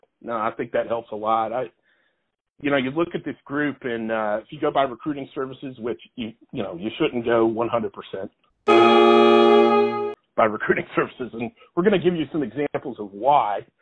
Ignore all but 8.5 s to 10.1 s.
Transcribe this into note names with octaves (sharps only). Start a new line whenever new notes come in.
A#2 G#4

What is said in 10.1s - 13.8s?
by recruiting services, and we're going to give you some examples of why